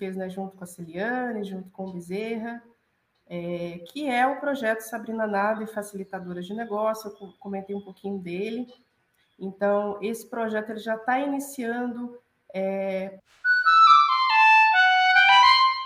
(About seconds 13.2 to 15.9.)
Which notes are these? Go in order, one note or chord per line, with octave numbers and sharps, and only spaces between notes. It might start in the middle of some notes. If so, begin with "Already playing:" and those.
F#6
E6
D6
C6
A5
F#5
G5
B5
C6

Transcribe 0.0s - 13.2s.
fez né, junto com a Celiane, junto com o Bezerra, é, que é o projeto Sabrina Nave Facilitadora de Negócio, eu comentei um pouquinho dele. Então, esse projeto ele já está iniciando é,